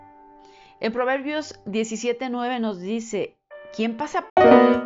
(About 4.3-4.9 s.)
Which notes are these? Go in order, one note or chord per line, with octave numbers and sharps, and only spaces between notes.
A#3 B3 F#4 D5 D#5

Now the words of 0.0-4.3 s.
En Proverbios 17:9 nos dice, quien pasa